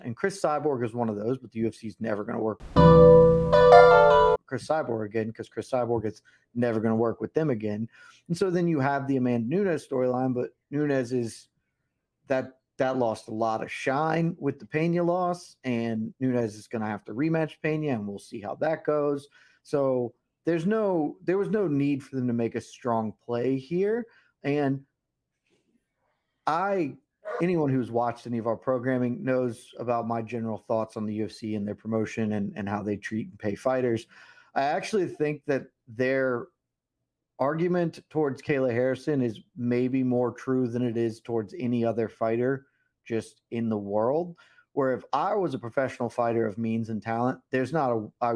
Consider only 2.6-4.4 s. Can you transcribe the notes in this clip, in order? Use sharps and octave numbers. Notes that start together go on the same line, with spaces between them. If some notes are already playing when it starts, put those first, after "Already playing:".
D2 C3 E3 B4 D5
B4 D5
D5 F5
A4
B4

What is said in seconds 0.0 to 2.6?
And Cris Cyborg is one of those, but the UFC is never going to work